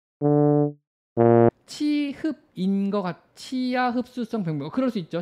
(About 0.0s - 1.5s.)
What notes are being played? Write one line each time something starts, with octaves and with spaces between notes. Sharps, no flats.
D3
A#2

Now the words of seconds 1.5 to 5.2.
치흡인 것 같, 치아 흡수성 병변. 그럴 수 있죠.